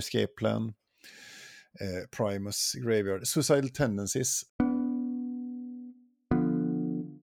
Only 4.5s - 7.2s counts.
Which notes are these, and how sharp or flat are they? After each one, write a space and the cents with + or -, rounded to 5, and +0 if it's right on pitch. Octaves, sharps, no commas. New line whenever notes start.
B3 +0 D4 -40
D3 +10 F3 +0 B3 +0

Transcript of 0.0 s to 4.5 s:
Escape Plan, eh, Primus, Graveyard. Suicidal Tendencies